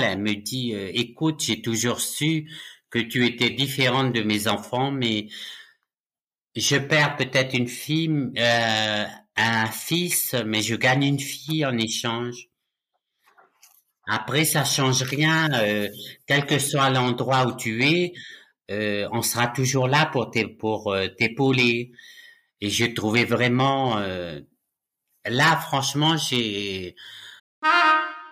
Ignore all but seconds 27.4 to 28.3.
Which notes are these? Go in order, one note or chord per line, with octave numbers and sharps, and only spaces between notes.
D#4
F4
D#4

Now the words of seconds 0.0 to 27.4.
Elle me dit, euh, écoute, j'ai toujours su que tu étais différente de mes enfants, mais je perds peut-être une fille, euh, un fils, mais je gagne une fille en échange. Après, ça change rien, euh, quel que soit l'endroit où tu es, euh, on sera toujours là pour t'épauler. Et je trouvais vraiment Là, franchement, j'ai,